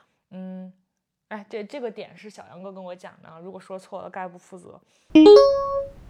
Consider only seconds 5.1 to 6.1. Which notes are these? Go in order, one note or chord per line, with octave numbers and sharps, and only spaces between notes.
D#4
G#4
C#5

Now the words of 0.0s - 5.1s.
嗯，哎，这这个点是小杨哥跟我讲的，如果说错了概不负责。